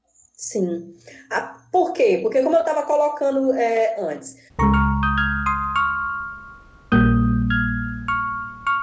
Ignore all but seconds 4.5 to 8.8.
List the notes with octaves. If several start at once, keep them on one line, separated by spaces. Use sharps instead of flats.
C#2 C#3 G#3 A#5 C#6
C#6 F6
D#6 G6
F6 G#6
C6 D#6
C#6 F6
A#1 A#2 G3 A#3 D#6 G6
F6 G#6
C#6 F6
C#6 F6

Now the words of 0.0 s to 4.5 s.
Sim. Ah, por quê? Porque, como eu estava colocando é, antes,